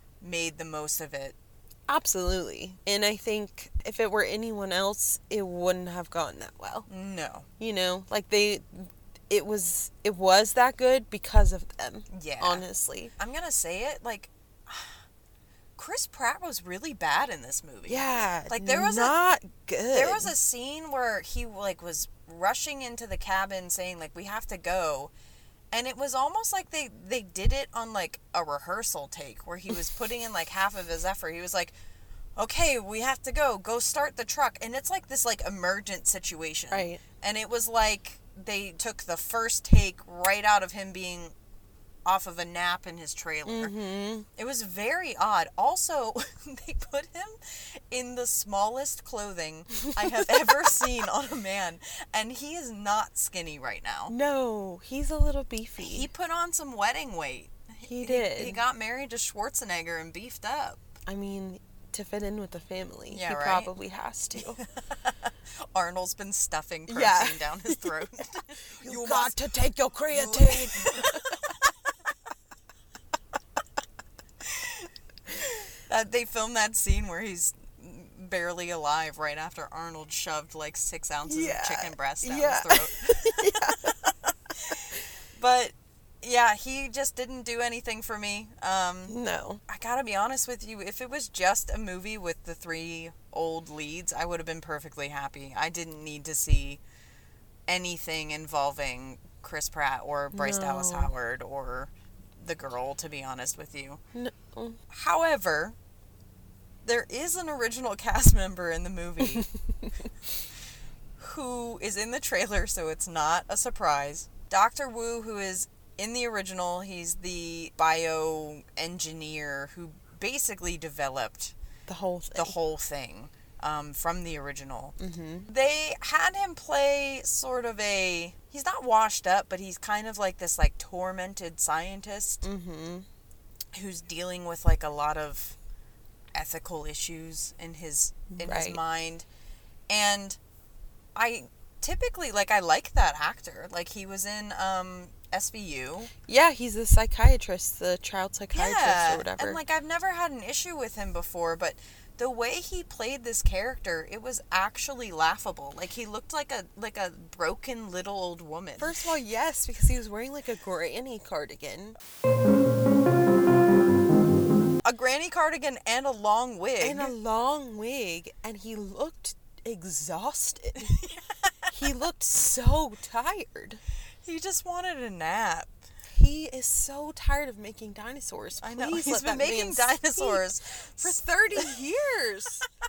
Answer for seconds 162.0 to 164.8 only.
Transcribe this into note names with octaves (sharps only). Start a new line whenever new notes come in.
A#2 C5
G#3 C#4
A#2
G#3 C#4
C3 F4
G3 C4
C3 F4
G3 C4
G2
D#3 G#3 C4
G2
D#3 G#3 C4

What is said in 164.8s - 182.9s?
A granny cardigan and a long wig. And a long wig, and he looked exhausted. he looked so tired. he just wanted a nap He is so tired of making dinosaurs. I know. he's been making dinosaurs for 30 years.